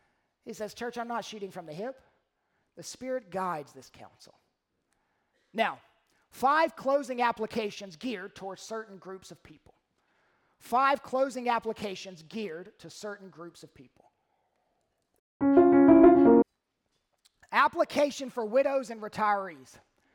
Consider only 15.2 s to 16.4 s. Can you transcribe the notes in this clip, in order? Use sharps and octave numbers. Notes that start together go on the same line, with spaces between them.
C#4
F4
C#4
E4
F4
C#4
A#3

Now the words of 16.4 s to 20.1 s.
Application for widows and retirees.